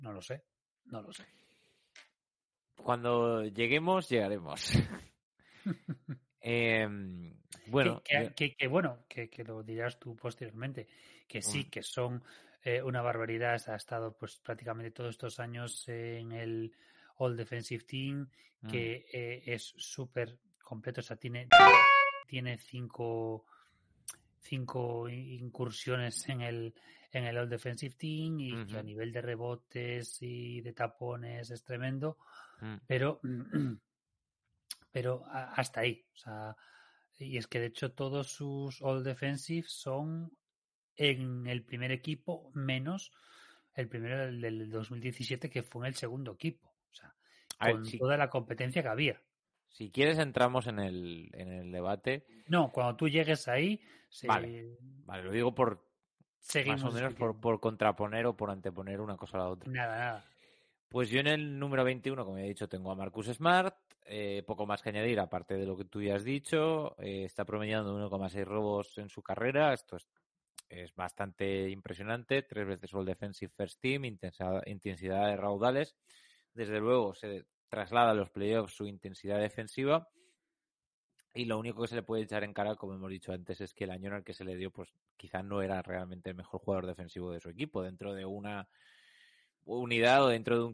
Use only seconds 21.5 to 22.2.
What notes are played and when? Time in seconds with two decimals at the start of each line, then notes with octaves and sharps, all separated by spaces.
21.52 F5
21.60 G4
21.67 B4
21.74 C#5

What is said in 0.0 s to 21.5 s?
no lo sé. No lo sé. Cuando lleguemos, llegaremos. eh, bueno, que, que, que bueno, que, lo dirás tú posteriormente, que sí, que son eh, una barbaridad. Ha estado pues prácticamente todos estos años en el All Defensive Team, que mm. eh, es súper completo, o sea, tiene,